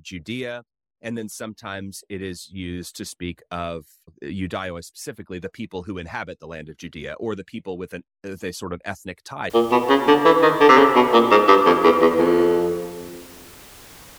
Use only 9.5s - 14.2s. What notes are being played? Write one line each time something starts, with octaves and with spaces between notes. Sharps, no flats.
A#2
B2
C#3
D3
E3
D#3
D3
C3
C#3
B2
A#2
G#2
G2
F2
E2
E2
F2